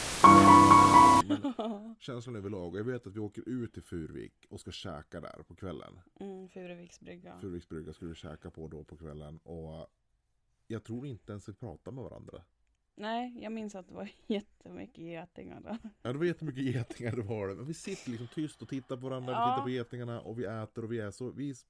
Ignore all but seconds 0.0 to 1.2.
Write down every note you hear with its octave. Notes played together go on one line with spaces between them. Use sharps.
G2 E3 G3 C#6
B5
C#6
B5